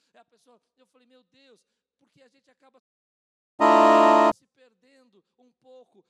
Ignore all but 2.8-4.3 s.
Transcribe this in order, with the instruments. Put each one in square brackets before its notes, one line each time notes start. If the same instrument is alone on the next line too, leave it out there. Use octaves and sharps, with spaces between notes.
[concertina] A3 D4 E4 F4 D#5 A#5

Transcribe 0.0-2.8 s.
É a pessoa, eu falei, meu Deus, porque a gente acaba